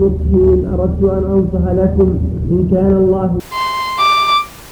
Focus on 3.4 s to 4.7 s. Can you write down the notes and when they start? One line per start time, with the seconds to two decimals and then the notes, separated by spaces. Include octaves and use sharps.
3.53 C6
3.99 D6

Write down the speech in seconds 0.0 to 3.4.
نصحي إن أردت أن أنصح لكم إن كان الله